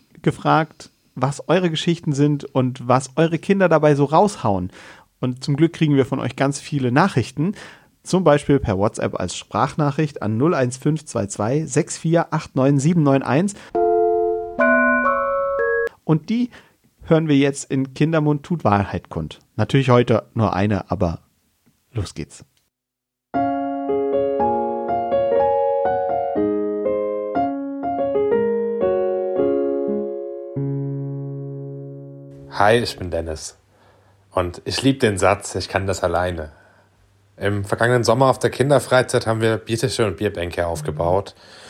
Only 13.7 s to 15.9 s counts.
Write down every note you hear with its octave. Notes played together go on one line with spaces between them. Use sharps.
F4 A4 F5
B3 D5 E5 C6 F#6 D7
C#5 C#6 E6
A#4 G#6